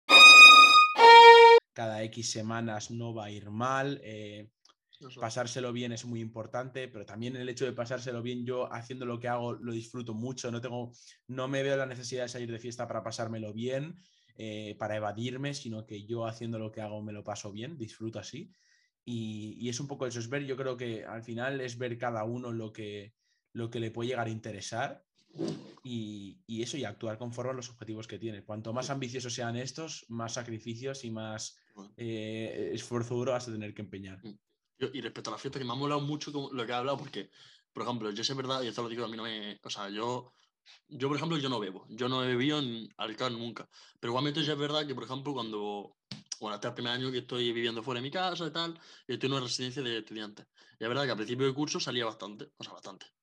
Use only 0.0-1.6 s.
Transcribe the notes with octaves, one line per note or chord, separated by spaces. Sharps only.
D#6
A#4